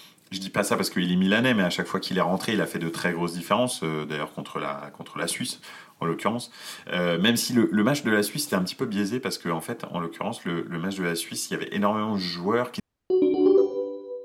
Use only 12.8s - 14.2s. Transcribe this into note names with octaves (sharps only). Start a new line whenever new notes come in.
F#4
D4
F#4
G4
B4